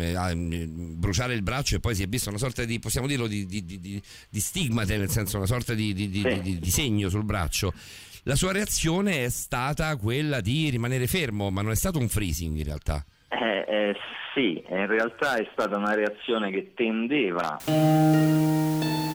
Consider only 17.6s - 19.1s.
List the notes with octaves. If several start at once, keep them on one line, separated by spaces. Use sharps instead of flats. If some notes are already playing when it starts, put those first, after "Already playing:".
D#3
A#4
A5